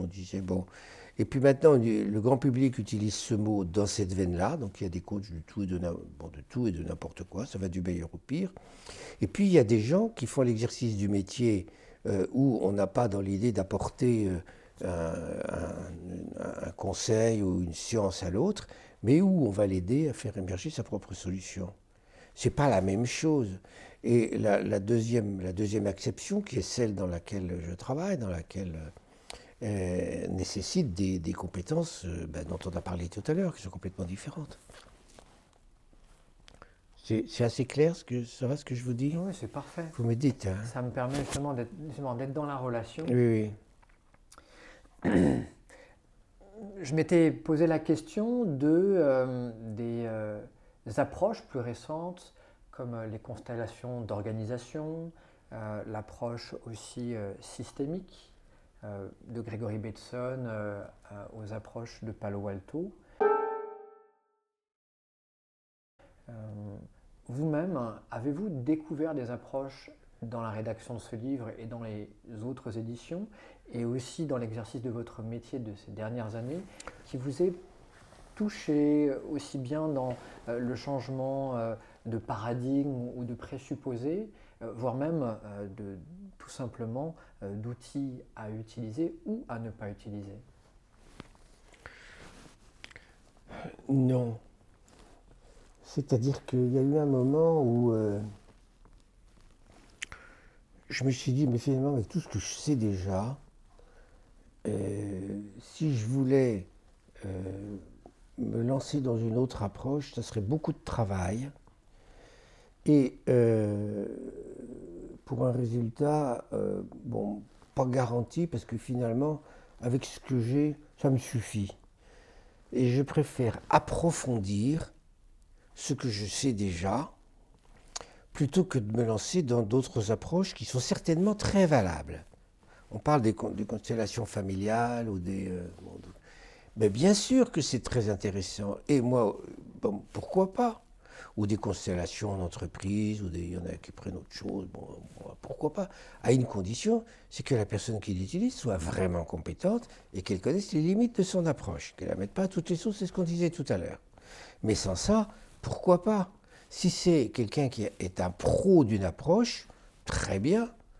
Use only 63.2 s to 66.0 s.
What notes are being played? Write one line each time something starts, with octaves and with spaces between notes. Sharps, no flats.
G#4 A4 G5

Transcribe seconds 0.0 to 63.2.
disait bon. Et puis maintenant, le grand public utilise ce mot dans cette veine-là. Donc il y a des coachs de tout et de, bon, de tout et de n'importe quoi. Ça va du meilleur au pire. Et puis il y a des gens qui font l'exercice du métier euh, où on n'a pas dans l'idée d'apporter euh, un, un, conseil ou une science à l'autre, mais où on va l'aider à faire émerger sa propre solution. C'est pas la même chose. Et la, deuxième, la deuxième acception, qui est celle dans laquelle je travaille, dans laquelle euh, nécessitent des, compétences euh, ben, dont on a parlé tout à l'heure, qui sont complètement différentes. C'est assez clair, ce que, ça va ce que je vous dis? Oui, c'est parfait. Vous me dites. Hein? Ça me permet justement d'être dans la relation. Oui, oui. Je m'étais posé la question de, euh, des, approches plus récentes, comme les constellations d'organisation, l'approche aussi systémique euh, de Gregory Bateson euh, aux approches de Palo Alto.